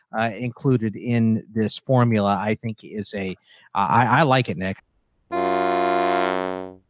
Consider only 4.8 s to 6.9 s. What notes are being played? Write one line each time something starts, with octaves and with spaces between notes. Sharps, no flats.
F#2 F4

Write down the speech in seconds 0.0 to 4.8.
uh, included in this formula? I think is a. Uh, I, I like it, Nick.